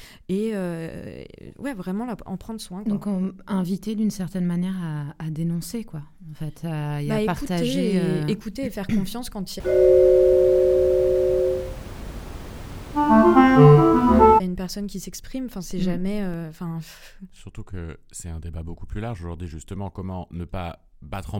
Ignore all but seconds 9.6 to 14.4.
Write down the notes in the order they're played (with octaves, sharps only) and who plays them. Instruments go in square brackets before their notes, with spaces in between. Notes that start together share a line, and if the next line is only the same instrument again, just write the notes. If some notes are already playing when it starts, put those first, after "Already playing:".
[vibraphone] F#4 C5 D5 D#5
[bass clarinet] D4
A3
F4
C4
D3
E4
B3
D2
A4